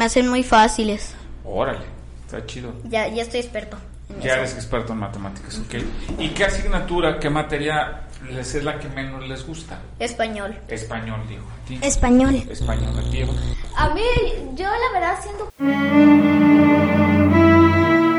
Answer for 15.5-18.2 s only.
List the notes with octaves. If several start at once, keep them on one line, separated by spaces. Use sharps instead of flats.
F#2 D#3 G#3 C#4
D4
D4
E4
A#2